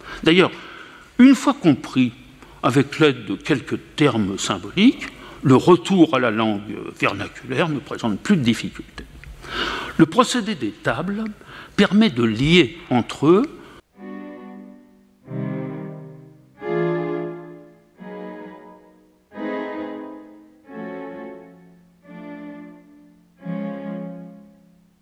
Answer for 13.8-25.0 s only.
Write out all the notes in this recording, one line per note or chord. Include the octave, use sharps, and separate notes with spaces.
G3 B3 D4 F#4
C3 D#3 G3
E3 A3 D4 F4 G#4
F#3 A#3 D#4 G#4 B4
A3 C4 D#4 G#4 B4
F3 A3 C#4 F#4 A4
F3 A3 D4
F3 G#3 C#4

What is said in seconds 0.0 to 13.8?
D'ailleurs, une fois compris, avec l'aide de quelques termes symboliques, le retour à la langue vernaculaire ne présente plus de difficultés. Le procédé des tables permet de lier entre eux